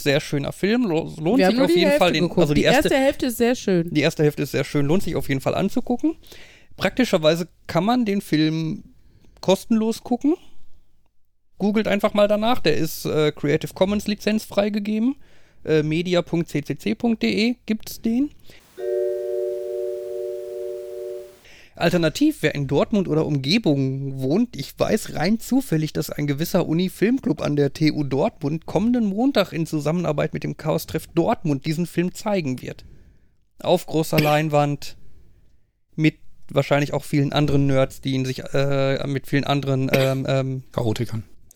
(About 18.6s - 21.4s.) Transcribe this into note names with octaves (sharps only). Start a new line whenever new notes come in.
F#4 G4 A#4 D5 F5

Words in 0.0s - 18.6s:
Sehr schöner Film, lo- lohnt wir sich auf die jeden Hälfte Fall den, also die, erste, Hälfte ist sehr schön. die erste Hälfte ist sehr schön, lohnt sich auf jeden Fall anzugucken. Praktischerweise kann man den Film kostenlos gucken. Googelt einfach mal danach, der ist äh, Creative Commons Lizenz freigegeben. Äh, media.ccc.de gibt's den.